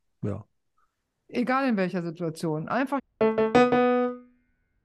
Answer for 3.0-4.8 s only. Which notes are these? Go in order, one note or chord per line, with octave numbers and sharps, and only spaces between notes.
A3
A3
B3
B3